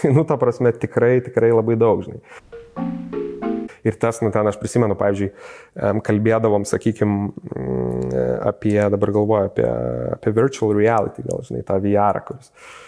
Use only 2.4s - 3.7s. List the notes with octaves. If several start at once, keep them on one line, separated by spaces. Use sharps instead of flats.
A#4
F3 A#3 C4 C#4
C#4 F4 G#4 A4
A3 B3 E4 G4 A4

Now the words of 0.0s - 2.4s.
nu, ta prasme, tikrai, tikrai labai daug, žinai.